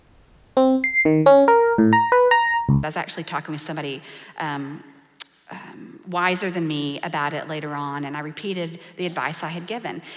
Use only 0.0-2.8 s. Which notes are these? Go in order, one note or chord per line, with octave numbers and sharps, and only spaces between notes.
C4
C7
D#3
C#4
A#4
A2
A#5
B4
A#5
C#2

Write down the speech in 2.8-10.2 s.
I was actually talking with somebody um, um, wiser than me about it later on, and I repeated the advice I had given.